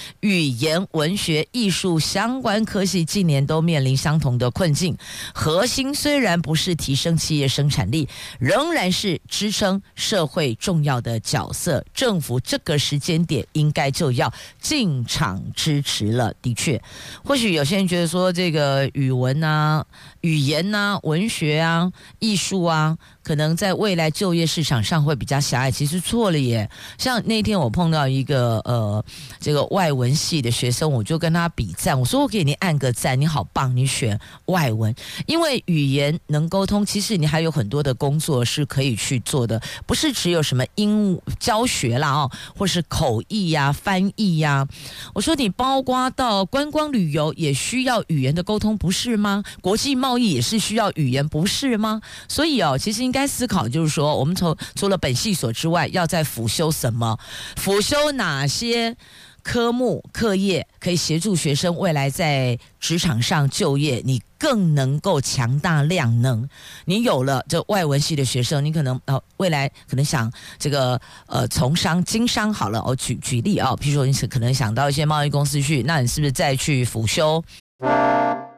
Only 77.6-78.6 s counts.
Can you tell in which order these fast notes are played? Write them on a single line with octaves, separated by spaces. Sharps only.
C3 D4 A#3